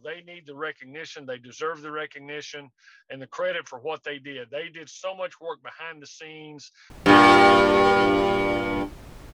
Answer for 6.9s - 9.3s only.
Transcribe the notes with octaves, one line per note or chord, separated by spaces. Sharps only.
G2 A#2